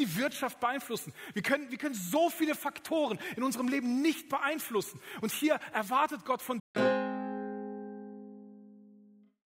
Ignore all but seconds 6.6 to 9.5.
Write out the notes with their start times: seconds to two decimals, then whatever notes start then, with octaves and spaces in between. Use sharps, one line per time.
6.76 G#3 C4 G#4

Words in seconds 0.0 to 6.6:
die Wirtschaft beeinflussen. Wir können, wir können so viele Faktoren in unserem Leben nicht beeinflussen. Und hier erwartet Gott von